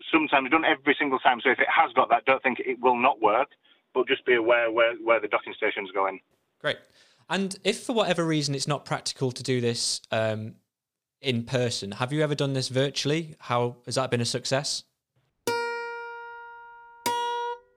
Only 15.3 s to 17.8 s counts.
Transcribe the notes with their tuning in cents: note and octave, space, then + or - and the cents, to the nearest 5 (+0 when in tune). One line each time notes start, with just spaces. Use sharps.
A#4 +15
A#4 +40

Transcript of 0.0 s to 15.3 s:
sometimes done every single time. So if it has got that, don't think it will not work, but just be aware where, where the docking station's going. Great. And if for whatever reason it's not practical to do this um, in person, have you ever done this virtually? How has that been a success?